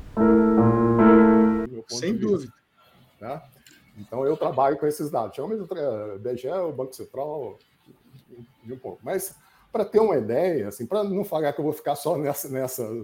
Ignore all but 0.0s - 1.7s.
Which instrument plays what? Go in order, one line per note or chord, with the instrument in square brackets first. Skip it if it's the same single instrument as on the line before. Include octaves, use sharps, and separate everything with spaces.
[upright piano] A3 E4 A#4
A#2
A3 E4 A#4